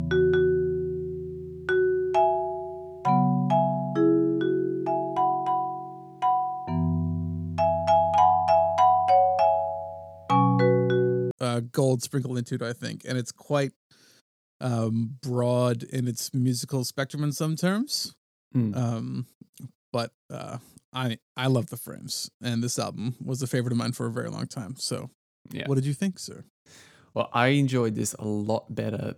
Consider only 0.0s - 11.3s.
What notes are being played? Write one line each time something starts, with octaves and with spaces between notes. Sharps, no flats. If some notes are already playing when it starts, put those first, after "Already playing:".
Already playing: E2 C#3 E3 B3
F#4
F#4
F#4
E5 G#5
C#3 F#3 B3 F#5 B5
E5 G#5
E4 G#4
F#4
E5 G#5
F#5 B5
F#5 B5
F#5 B5
F#2 E3 B3
E5 G#5
E5 G#5
G#5
F#5 B5
E5 G#5
F#5 B5
C#5 F#5
E5 G#5
B2 F#3 C#4 G#5 C#6
F#4 B4
F#4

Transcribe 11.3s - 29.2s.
uh, gold sprinkled into it, I think, and it's quite um, broad in its musical spectrum in some terms. Mm. Um, but uh, I I love the frames, and this album was a favorite of mine for a very long time. So, Yeah. what did you think, sir? Well, I enjoyed this a lot better